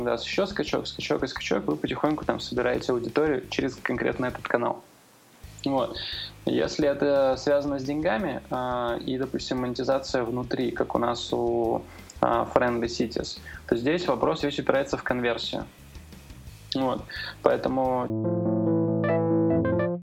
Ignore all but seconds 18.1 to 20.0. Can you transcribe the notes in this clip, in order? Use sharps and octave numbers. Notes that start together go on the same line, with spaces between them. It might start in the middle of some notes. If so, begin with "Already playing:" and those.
Already playing: A2
F3
A2
E3
A2
D5
E3 E5
A2
F2 E5
C5
F3
D5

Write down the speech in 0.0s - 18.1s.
даст еще скачок, скачок и скачок, вы потихоньку там собираете аудиторию через конкретно этот канал. Вот. Если это связано с деньгами э, и, допустим, монетизация внутри, как у нас у э, Friendly Cities, то здесь вопрос весь упирается в конверсию. Вот. Поэтому